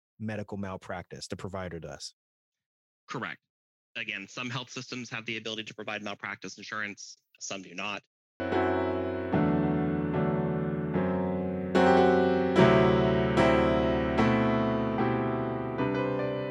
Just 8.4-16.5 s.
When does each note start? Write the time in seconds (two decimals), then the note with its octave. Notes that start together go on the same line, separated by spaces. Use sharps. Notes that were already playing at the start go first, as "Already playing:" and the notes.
Already playing: F#2 F#3 C4 E4 F#4
8.52 F#2 F#3 C4 E4 F#4
9.32 E2 D3 F#3 A3 D4
10.14 E2 D3 F#3 A3 D4
10.94 F#2 F#3 C4
11.75 F#2 F#3 C4 F#4
11.86 G4
11.97 F#4
12.56 D2 C3 F#3 C4 E4
13.37 D2 C3 F#3 C4 E4
14.17 B2 A3 C4 E4
14.98 B2 A3 C4 E4 G4
15.78 C3 G3 D4 B4
15.95 B4
15.99 C5
16.19 D5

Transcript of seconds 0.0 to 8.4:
medical malpractice. The provider does. Correct. Again, some health systems have the ability to provide malpractice insurance, some do not